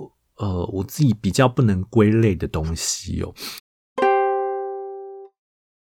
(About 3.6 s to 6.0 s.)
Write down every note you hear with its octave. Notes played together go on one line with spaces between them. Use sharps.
G4 C5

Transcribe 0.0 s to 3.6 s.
呃，我自己比较不能归类的东西哦。